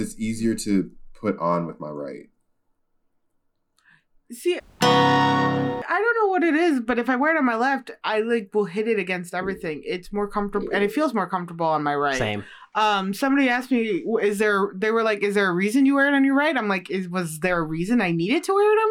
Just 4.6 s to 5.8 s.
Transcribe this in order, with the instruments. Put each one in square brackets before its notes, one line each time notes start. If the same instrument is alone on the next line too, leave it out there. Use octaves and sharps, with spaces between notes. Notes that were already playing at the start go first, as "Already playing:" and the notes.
[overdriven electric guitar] G#2 C#3 [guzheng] B3 [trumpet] A#5 [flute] C#6